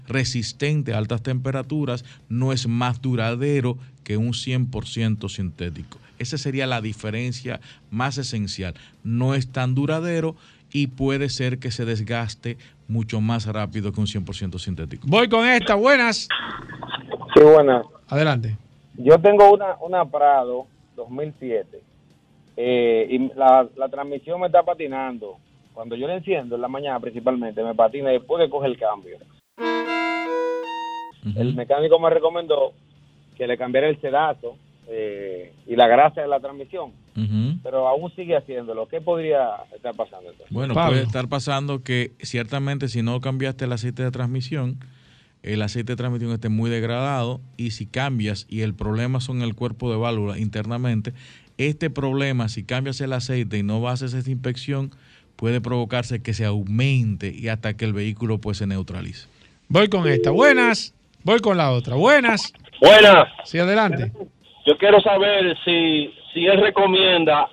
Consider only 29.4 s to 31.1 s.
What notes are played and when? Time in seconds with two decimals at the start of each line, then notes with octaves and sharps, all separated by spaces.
29.58 A#3 E4
29.87 E4 F5
30.28 B4
30.65 A#5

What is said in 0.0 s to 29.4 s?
resistente a altas temperaturas, no es más duradero que un 100% sintético. Esa sería la diferencia más esencial. No es tan duradero y puede ser que se desgaste mucho más rápido que un 100% sintético. Voy con esta, buenas. Sí, buenas. Adelante. Yo tengo una, una Prado 2007 eh, y la, la transmisión me está patinando cuando yo le enciendo en la mañana principalmente, me patina después que coge el cambio.